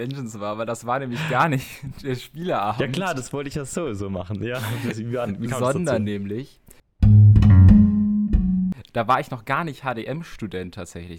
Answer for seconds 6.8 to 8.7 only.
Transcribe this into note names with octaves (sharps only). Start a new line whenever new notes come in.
G#2
F#2
G#2
F#2
G#3
F#3